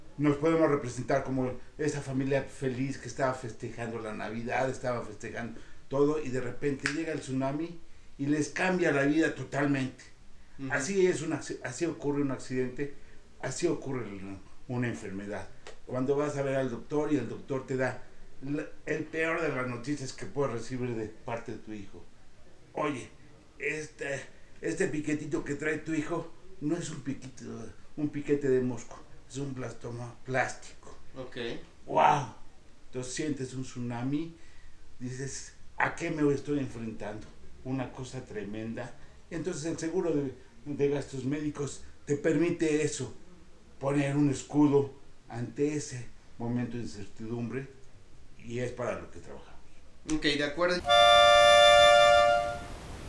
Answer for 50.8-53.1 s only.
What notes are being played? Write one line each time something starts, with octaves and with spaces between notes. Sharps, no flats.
D5 F5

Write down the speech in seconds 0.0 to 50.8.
nos podemos representar como esa familia feliz que estaba festejando la Navidad estaba festejando todo y de repente llega el tsunami y les cambia la vida totalmente. Así es, un, acci- así ocurre un accidente, así ocurre una enfermedad. Cuando vas a ver al doctor y el doctor te da la- el peor de las noticias que puedes recibir de parte de tu hijo. Oye, este, este piquetito que trae tu hijo no es un piquete, un piquete de mosco, es un blastoma plástico. Ok. ¡Wow! Entonces sientes un tsunami, dices, ¿a qué me estoy enfrentando? Una cosa tremenda. Entonces el seguro de, de gastos médicos te permite eso, poner un escudo ante ese momento de incertidumbre y es para lo que trabajamos. Ok, de acuerdo.